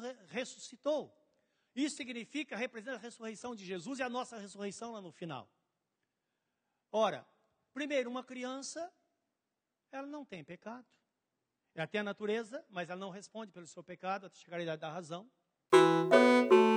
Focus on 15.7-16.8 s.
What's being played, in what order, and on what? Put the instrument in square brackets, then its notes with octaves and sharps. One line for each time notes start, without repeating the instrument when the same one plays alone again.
[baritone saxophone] E3 [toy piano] F#4
[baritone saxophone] B3 [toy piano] A4 C#5 E5
[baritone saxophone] A3 [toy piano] F#4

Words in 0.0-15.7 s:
ressuscitou. Isso significa, representa a ressurreição de Jesus e a nossa ressurreição lá no final. Ora, primeiro, uma criança, ela não tem pecado. Ela tem a natureza, mas ela não responde pelo seu pecado até chegar à idade da razão